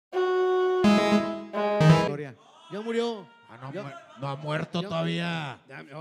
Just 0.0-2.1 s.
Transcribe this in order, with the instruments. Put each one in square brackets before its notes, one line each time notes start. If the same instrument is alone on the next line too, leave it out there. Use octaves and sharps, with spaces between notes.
[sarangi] F#4
[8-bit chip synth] G#3 [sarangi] E4
[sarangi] G#3
[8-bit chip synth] D#3
E3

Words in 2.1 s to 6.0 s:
gloria. Ya murió. Ah, no, no ha muerto ya- todavía. Ya,